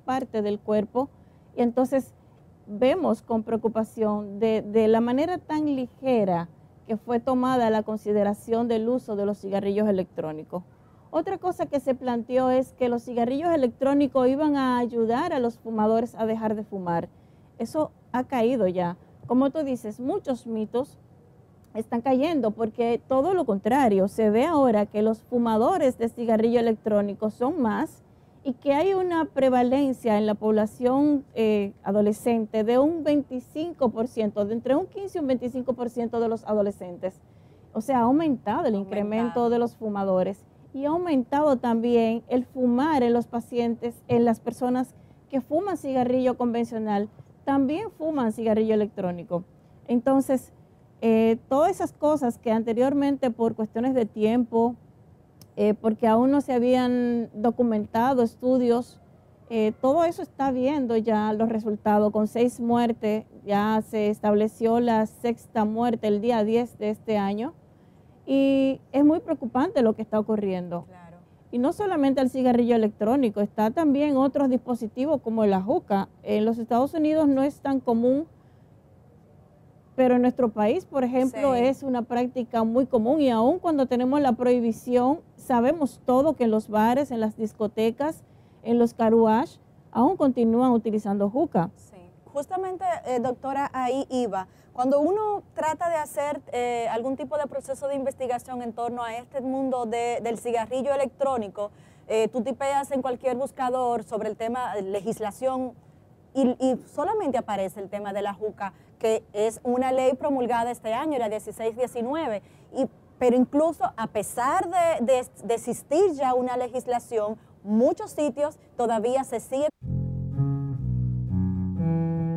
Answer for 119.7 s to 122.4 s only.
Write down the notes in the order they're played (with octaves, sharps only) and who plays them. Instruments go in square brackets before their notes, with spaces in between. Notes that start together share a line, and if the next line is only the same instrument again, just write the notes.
[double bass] F1
C#3
B1
F#2
E3